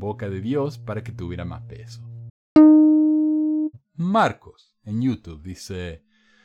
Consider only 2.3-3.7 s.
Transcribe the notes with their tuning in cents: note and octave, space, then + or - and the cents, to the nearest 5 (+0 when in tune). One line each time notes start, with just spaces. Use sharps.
D#4 -20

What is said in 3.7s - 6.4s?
Marcos, en YouTube, dice,